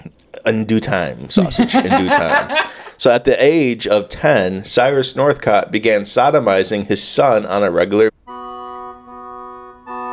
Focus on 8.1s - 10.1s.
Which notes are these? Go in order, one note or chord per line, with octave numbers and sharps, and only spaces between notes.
B3 F#4 B5
B3 F#4
B3 F#4 A5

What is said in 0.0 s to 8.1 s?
In due time, sausage in due time. So at the age of 10, Cyrus Northcott began sodomizing his son on a regular